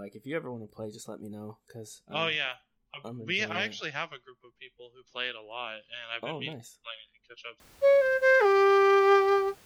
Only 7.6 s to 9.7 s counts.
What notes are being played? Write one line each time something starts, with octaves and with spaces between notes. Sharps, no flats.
C#5
C5
C5
G#4
G4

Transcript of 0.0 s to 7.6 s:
Like if you ever want to play, just let me know. Cause Oh um, yeah. I'm we I actually have a group of people who play it a lot, and I've been Oh, meaning nice. to play it and catch up.